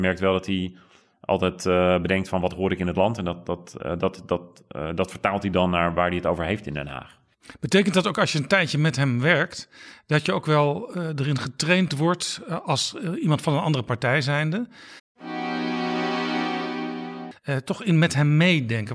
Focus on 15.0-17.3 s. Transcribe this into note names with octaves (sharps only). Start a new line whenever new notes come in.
F3 B3 C#4 D#4 F#4 G4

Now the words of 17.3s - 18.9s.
toch in met hem meedenken?